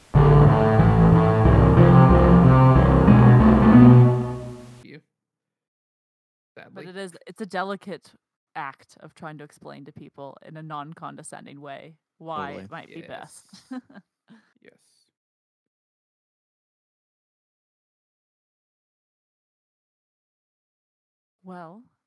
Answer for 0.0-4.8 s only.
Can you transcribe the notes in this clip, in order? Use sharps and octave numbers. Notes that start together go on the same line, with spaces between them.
A1 D3
A2
A1 E3
A2
C2 E3
C3 F3
C2 F3
C3
C2 E3
B2 G#3
C2 A3
A3
B2 B3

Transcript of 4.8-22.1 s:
you. Sadly. But it is it's a delicate act of trying to explain to people in a non-condescending way why Totally. it might be best. yes. well,